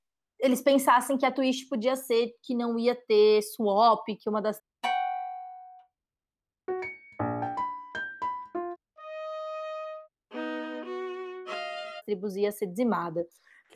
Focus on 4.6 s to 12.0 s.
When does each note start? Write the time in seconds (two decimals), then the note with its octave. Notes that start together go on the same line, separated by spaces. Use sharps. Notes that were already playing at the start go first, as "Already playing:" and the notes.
4.83 F#5 G5 B5 C#6
6.68 F#4
6.82 C#7
7.19 A#1
7.42 G5
7.57 B5
7.95 G6
8.22 B5
8.55 F4
8.99 D#5
10.31 B3 D#4
10.86 F#4
11.46 D#5 F5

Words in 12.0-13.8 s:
tribos ia ser dizimada.